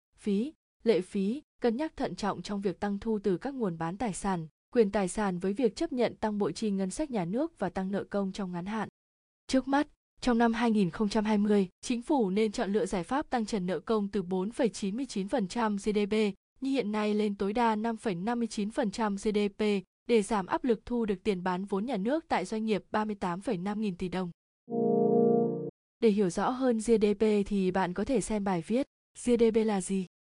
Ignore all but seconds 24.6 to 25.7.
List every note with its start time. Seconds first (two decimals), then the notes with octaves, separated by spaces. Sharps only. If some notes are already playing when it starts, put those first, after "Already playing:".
24.70 D3 F3 G#3 A#3
25.09 A#3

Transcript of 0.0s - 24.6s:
phí, lệ phí, cân nhắc thận trọng trong việc tăng thu từ các nguồn bán tài sản, quyền tài sản với việc chấp nhận tăng bội chi ngân sách nhà nước và tăng nợ công trong ngắn hạn. Trước mắt, trong năm 2020, chính phủ nên chọn lựa giải pháp tăng trần nợ công từ 4,99% GDP như hiện nay lên tối đa 5,59% GDP để giảm áp lực thu được tiền bán vốn nhà nước tại doanh nghiệp 38,5 nghìn tỷ đồng.